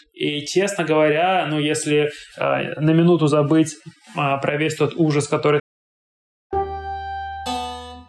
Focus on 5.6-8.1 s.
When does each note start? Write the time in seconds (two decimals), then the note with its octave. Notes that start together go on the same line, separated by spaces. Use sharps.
6.53 D#2 G4 G5
7.46 B3 A5